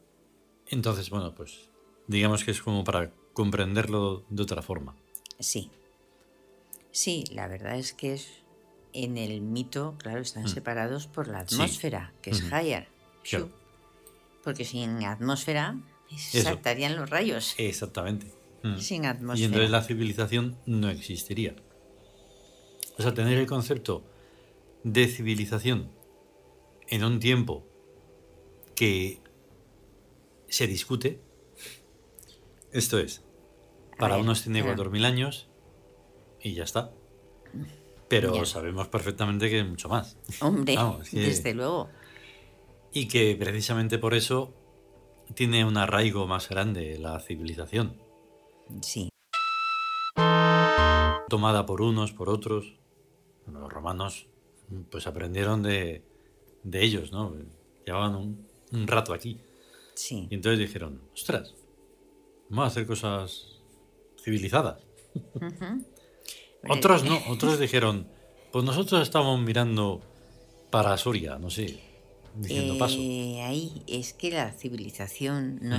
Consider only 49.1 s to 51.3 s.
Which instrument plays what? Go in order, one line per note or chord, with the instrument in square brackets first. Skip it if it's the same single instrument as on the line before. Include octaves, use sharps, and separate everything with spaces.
[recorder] E6
[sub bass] E3 [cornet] D#4 [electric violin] A4 [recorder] C6
[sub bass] D#2 [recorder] C6